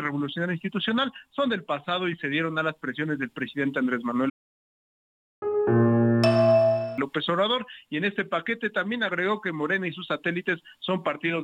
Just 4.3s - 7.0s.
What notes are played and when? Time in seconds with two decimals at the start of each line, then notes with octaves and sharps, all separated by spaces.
5.42 G#4
5.67 A#2
6.24 E5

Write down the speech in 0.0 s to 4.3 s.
Revolucionaria Institucional son del pasado y se dieron a las presiones del presidente Andrés Manuel